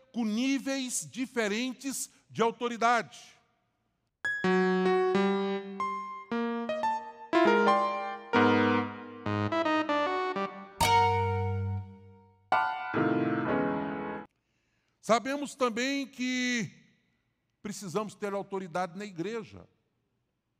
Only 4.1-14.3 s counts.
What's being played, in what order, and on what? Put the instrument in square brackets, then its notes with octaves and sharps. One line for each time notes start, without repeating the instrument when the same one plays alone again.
[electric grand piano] G#6
F#3
F#4
G3
C6
A#3
D#5
A5
E4 F4
G#3 A#4
D5 G5 C6
G#2 B3 A#4
[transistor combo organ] G#2
E4
D#4
D4
F#4
G3
[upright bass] G2 [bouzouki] A#4 F#5 A#5
[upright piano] F#5 A5 B5 C6 D6 F6
A2 C3 D#3 F4
G1 E2 G#3 C#4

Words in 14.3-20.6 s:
Sabemos também que precisamos ter autoridade na igreja.